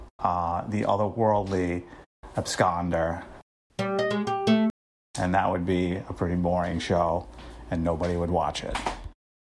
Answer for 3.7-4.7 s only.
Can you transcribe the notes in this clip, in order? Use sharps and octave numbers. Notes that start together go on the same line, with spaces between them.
G3
D#5
G#3
G4
A3